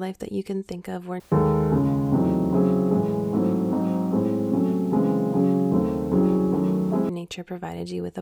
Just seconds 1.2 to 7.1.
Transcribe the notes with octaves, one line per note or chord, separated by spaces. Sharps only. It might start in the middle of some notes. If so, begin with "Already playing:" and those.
D#2 D#3 G#3 D#4 A4
C#2 C#3 G#3 C#4
E2 C3 F#3 A3 D#4
C#3 F#3 C4 E4 G#4
A2 E3 G#3
G#2 F#3 A3 C4 E4
G#2 F#3 C4 D#4
A2 G#3 C4
C3 F#3 A3 C#4
F#2 C#3 E3 G#3 C4
C#3 F#3 C#4 G#4
D#2 D#3 A3 C4
C2 C3 F#3 C#4 G#4
F#2 D#3 F#3 A3
G#3 C4 E4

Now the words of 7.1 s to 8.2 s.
nature provided you with a